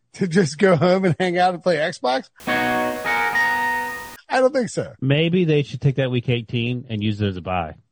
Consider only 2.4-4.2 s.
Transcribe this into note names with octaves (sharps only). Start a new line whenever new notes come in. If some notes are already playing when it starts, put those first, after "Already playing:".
B3 D#4 F#4 C#5 F#5
G#4 A#4 F#5
B3 A#5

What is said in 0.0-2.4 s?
to just go home and hang out and play Xbox?